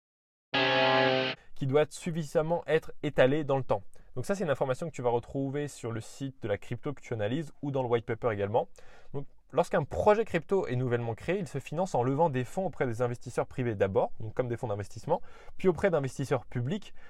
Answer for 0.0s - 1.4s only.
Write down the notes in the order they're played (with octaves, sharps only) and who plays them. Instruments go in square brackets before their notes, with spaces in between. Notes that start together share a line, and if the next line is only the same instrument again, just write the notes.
[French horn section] C3 [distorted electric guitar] D#3 A3 [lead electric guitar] C#4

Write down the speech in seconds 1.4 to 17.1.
qui doit suffisamment être étalée dans le temps. Donc ça, c'est une information que tu vas retrouver sur le site de la crypto que tu analyses ou dans le white paper également. Lorsqu'un projet crypto est nouvellement créé, il se finance en levant des fonds auprès des investisseurs privés d'abord, comme des fonds d'investissement, puis auprès d'investisseurs publics